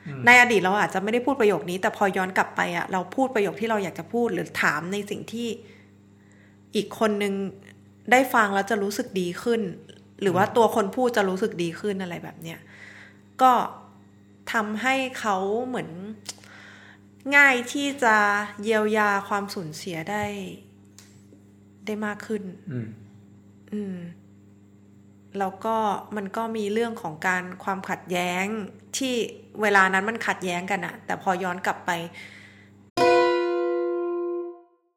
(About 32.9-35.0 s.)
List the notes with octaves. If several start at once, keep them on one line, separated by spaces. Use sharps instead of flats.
F4 B4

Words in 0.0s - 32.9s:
ในอดีตเราอาจจะไม่ได้พูดประโยคนี้ แต่พอย้อนกลับไปอะเราพูดประโยคที่เราอยากจะพูดหรือถามในสิ่งที่อีกคนนึงได้ฟังแล้วจะรู้สึกดีขึ้นหรือว่าตัวคนพูดจะรู้สึกดีขึ้นอะไรแบบเนี้ยก็ทำให้เขาเหมือนง่ายที่จะเยียวยาความสูญเสียได้ได้มากขึ้น อืมอืมแล้วก็มันก็มีเรื่องของการความขัดแย้งที่เวลานั้นมันขัดแย้งกันอะแต่พอย้อนกลับไป